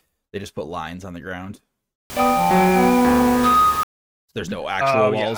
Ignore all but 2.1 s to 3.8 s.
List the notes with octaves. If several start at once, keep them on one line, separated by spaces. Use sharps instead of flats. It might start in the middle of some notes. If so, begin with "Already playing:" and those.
B3 D5 G5 D#6
F3
F#3
B3
D2
D#6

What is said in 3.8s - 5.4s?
There's no actual Oh, yeah, walls.